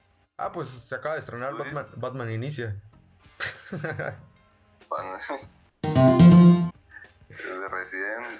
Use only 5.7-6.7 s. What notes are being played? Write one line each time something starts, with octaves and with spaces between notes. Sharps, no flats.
D#3
C3
F4
F3
F3